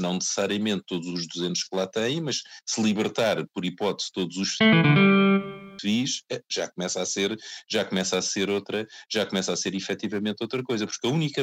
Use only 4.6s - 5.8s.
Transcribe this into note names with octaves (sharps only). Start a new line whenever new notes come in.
A3
E3
D3
G3